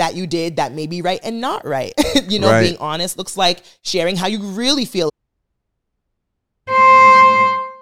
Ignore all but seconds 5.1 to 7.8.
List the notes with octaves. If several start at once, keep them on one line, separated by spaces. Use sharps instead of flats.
C5